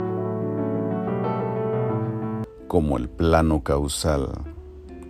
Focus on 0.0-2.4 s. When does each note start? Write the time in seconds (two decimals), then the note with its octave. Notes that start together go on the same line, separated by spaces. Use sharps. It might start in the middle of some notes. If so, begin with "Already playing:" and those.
Already playing: A2 F#3 F#4
0.09 A3
0.17 E3 E4
0.25 A3
0.41 D3 F#3 D4
0.58 A3 C#4
0.74 E3 F#3 E4
0.90 F#3 A3 F#4
1.07 B2 G3 G4
1.24 A3 A4
1.40 A3 A4
1.56 A3
1.73 B2
1.89 A2
2.05 A2
2.22 A2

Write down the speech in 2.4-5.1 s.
como el plano causal.